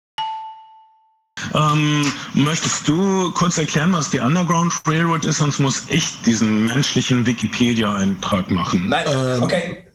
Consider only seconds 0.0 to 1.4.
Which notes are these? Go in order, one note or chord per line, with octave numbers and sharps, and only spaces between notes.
A5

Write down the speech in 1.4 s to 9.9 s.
Ähm, möchtest du kurz erklären, was die Underground Railroad ist? Sonst muss ich diesen menschlichen Wikipedia-Eintrag machen. Nein, ähm, okay.